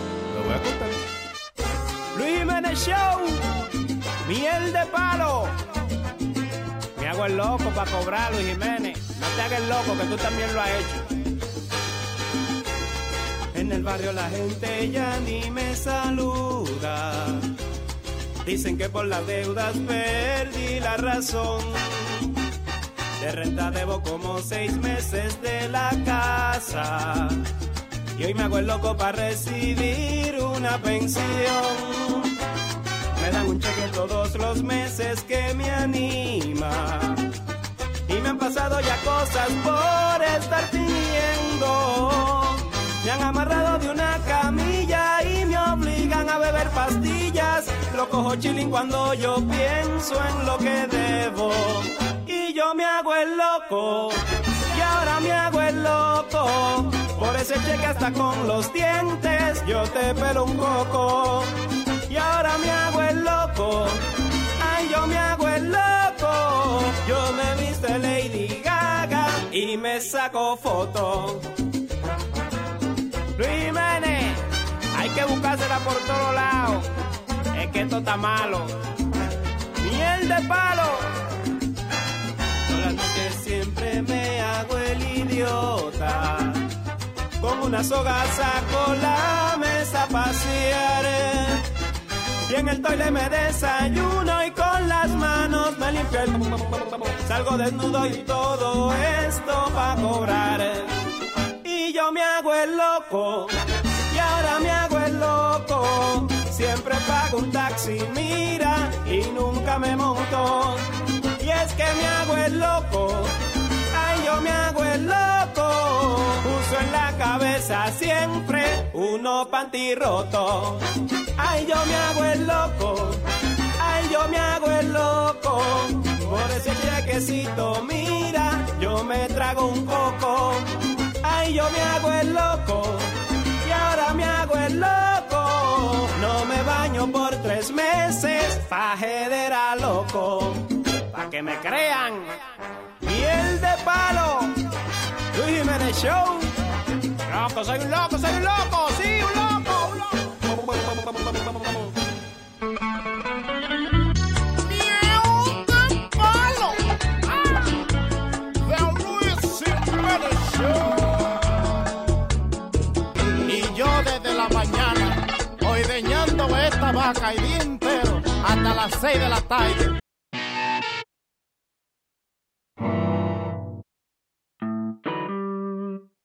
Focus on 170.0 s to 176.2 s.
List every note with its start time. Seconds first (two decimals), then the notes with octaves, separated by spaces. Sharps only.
170.34 B2 D#4
170.53 A5
170.82 A4 A#4
172.79 G2 A#2 E3
174.62 A2
175.06 D3 E3 F#3 D#4 F#4 B4
175.29 G3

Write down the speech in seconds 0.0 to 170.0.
Lo voy a contar. Luis Jiménez Show, miel de palo. Me hago el loco para cobrar, Luis Jiménez. No te hagas el loco, que tú también lo has hecho. En el barrio la gente ya ni me saluda. Dicen que por las deudas perdí la razón. De renta debo como seis meses de la casa. Y hoy me hago el loco para recibir una pensión. Me dan un cheque todos los meses que me anima. Y me han pasado ya cosas por estar fingiendo. Me han amarrado de una camilla y me obligan a beber pastillas. Lo cojo chilling cuando yo pienso en lo que debo. Y yo me hago el loco. Y ahora me hago el loco. Por ese cheque hasta con los dientes yo te pelo un coco. Y ahora me hago el loco. Ay, yo me hago el loco. Yo me viste Lady Gaga y me saco foto. Que buscársela por todos lados. Es que esto está malo. Miel de palo. Las noches siempre me hago el idiota. Con una soga saco la mesa a pasear. Y en el toile me desayuno y con las manos me limpio el... Salgo desnudo y todo esto pa' cobrar. Y yo me hago el loco. Siempre pago un taxi, mira, y nunca me monto. Y es que me hago el loco. Ay, yo me hago el loco. Uso en la cabeza siempre uno panty roto. Ay, yo me hago el loco. Ay, yo me hago el loco. Por ese chequecito, mira, yo me trago un coco. Ay, yo me hago el loco. Y ahora me hago el loco. No me baño por tres meses. Fajedera loco. Pa' que me crean. Miel de palo. Luis Jiménez Show. Loco, soy un loco, soy un loco. Sí, un loco. Un loco. Vaca y día entero, hasta las 6 de la tarde.